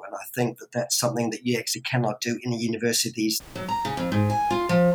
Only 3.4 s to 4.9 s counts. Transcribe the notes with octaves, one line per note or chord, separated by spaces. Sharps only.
F#3
A#5
C#3
F2
G#2
G#5
F4
F3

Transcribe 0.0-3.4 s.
And I think that that's something that you actually cannot do in a university these